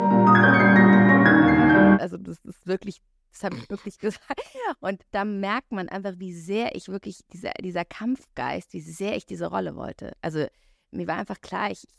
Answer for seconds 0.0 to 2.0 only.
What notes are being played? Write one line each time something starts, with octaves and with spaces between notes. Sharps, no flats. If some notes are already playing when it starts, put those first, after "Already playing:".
Already playing: G3 A#3 A#5
A#2 A#5
A#2 D#6
G#6
C#4 G6
C#7
G3 C7
A#2 A#6
A#2 A#6
C#4 A#6
D#3 G#6
D#2
C7
D#2
G6
G3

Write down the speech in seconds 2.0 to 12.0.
Also das ist wirklich, das habe ich wirklich gesagt. Und da merkt man einfach, wie sehr ich wirklich, dieser, dieser Kampfgeist, wie sehr ich diese Rolle wollte. Also mir war einfach klar, ich,